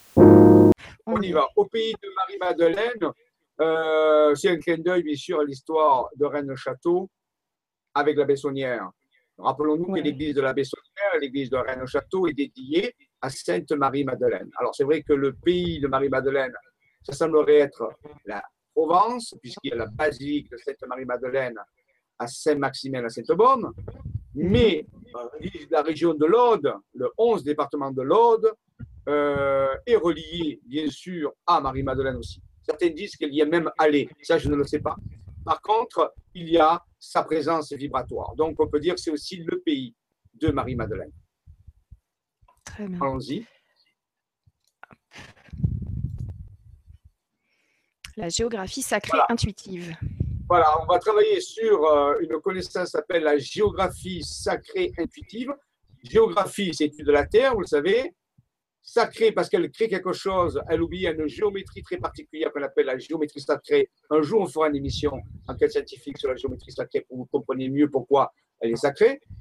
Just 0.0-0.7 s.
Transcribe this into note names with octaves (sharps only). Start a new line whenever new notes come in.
G#2 F3 A#3 D#4 F#4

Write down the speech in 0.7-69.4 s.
on, y va. Au pays de Marie-Madeleine, c'est un clin d'œil, bien sûr, à l'histoire de Rennes-le-Château avec la Bessonnière. Rappelons-nous que l'église de la Bessonnière l'église de Rennes-Château est dédiée à Sainte-Marie-Madeleine. Alors, c'est vrai que le pays de Marie-Madeleine, ça semblerait être la Provence, puisqu'il y a la basilique de Sainte-Marie-Madeleine à Saint-Maximin à Sainte-Baume, mais la région de l'Aude, le 11 département de l'Aude, euh, est relié, bien sûr, à Marie-Madeleine aussi. Certains disent qu'elle y est même allée. Ça, je ne le sais pas. Par contre, il y a sa présence vibratoire. Donc, on peut dire que c'est aussi le pays de Marie-Madeleine. Très bien. Allons-y. La géographie sacrée Voilà. intuitive. Voilà, on va travailler sur euh, une connaissance qui s'appelle la géographie sacrée intuitive. Géographie, c'est étude de la Terre, vous le savez. Sacrée, parce qu'elle crée quelque chose, elle oublie une géométrie très particulière qu'on appelle la géométrie sacrée. Un jour, on fera une émission enquête scientifique sur la géométrie sacrée pour que vous compreniez mieux pourquoi elle est sacrée.